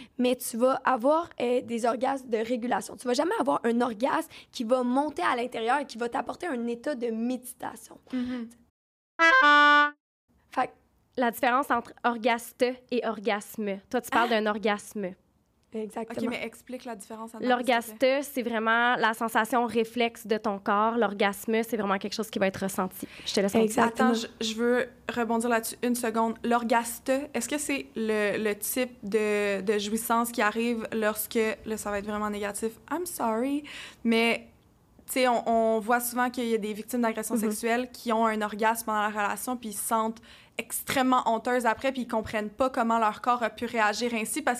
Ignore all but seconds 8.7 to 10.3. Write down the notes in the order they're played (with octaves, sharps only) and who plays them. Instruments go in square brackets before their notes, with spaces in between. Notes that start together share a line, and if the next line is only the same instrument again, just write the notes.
[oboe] E4
C5
D4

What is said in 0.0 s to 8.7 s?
Mais tu vas avoir euh, des orgasmes de régulation. Tu vas jamais avoir un orgasme qui va monter à l'intérieur et qui va t'apporter un état de méditation. Mm-hmm.